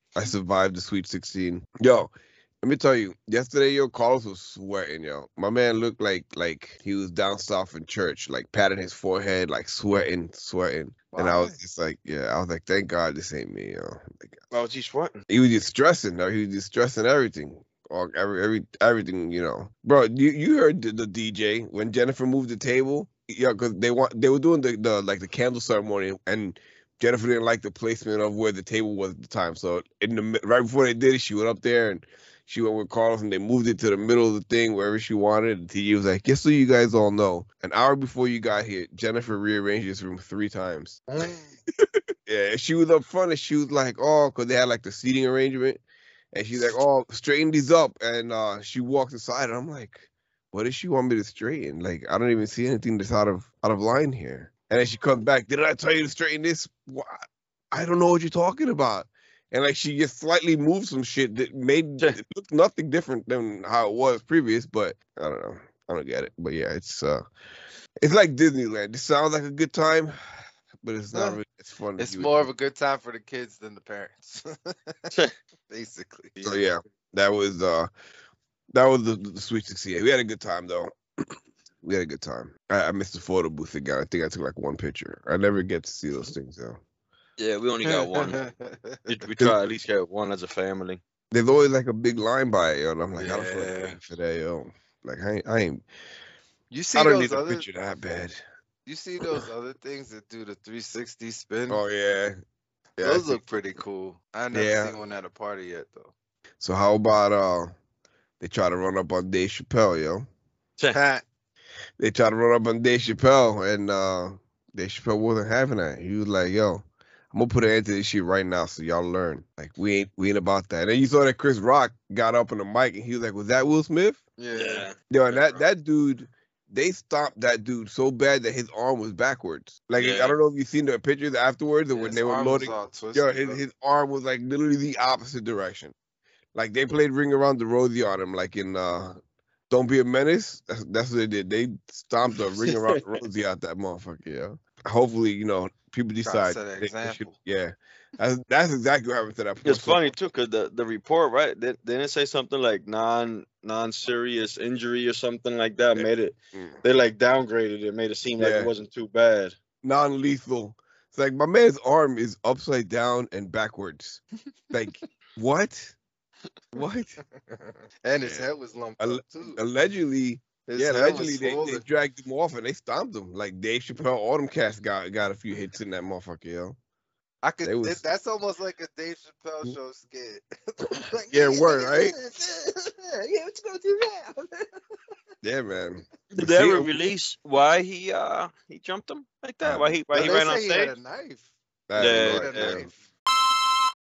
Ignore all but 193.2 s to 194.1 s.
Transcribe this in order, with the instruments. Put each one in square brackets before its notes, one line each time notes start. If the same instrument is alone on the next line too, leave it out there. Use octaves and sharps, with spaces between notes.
[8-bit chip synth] C6 E6